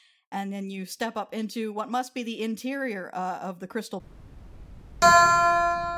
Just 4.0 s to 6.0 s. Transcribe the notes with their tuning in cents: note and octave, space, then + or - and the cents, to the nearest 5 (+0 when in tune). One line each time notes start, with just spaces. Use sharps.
F4 -25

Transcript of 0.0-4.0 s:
and then you step up into what must be the interior uh, of the crystal